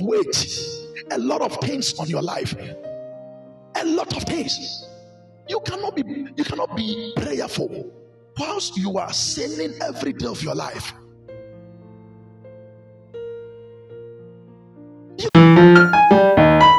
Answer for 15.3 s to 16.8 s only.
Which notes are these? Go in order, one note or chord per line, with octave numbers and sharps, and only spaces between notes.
E3
F3
F6
G#5
G3
D#2
B5